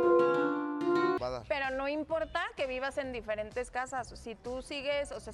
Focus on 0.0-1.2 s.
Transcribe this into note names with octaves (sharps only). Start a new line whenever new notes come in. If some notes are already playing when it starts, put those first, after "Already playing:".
Already playing: G#3 B3 F4
C#4
D4
F4
F#4